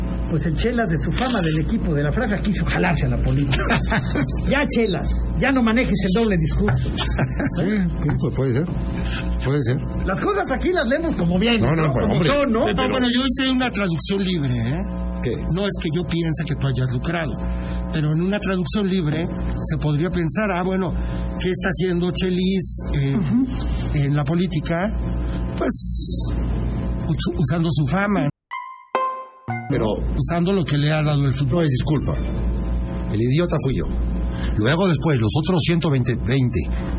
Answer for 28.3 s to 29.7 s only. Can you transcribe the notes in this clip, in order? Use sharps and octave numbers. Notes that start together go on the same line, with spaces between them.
B5 C6
C5
A#2 F#5 C7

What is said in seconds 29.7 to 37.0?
pero- usando lo que le ha dado el No fútbol. es disculpa. El idiota fui yo. Luego después, los otros 120 20,